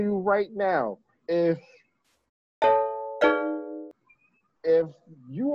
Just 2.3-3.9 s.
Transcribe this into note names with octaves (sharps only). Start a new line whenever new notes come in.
A4 C#5 E5 A5
D#4 G#4 B4 D5 F5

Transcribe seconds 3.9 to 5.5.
if you